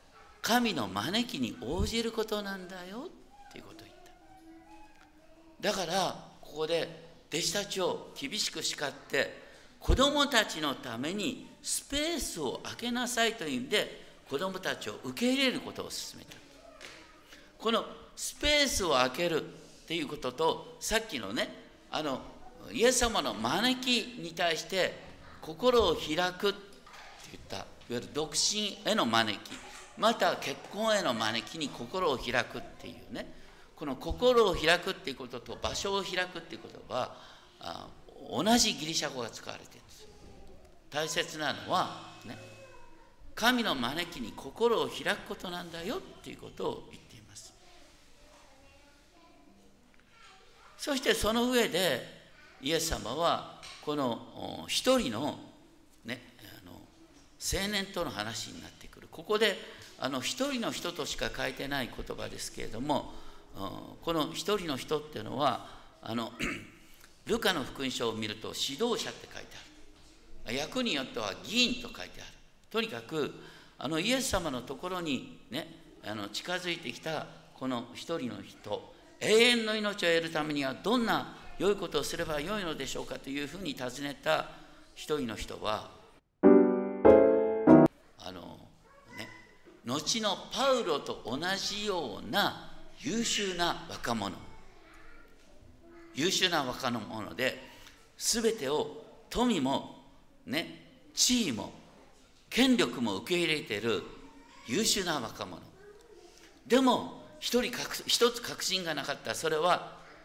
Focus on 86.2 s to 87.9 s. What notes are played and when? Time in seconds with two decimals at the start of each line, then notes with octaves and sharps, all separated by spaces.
86.43 G3 B3 D4 F#4
87.05 A3 C#4 E4 G#4 C5
87.67 D#3 F#3 B3 E4